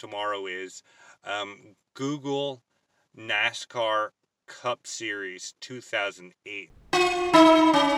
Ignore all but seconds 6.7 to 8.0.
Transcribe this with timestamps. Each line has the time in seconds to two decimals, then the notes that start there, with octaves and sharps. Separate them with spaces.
6.93 F4
7.33 D#4
7.74 C#4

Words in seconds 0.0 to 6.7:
tomorrow is, um, Google NASCAR Cup Series 2008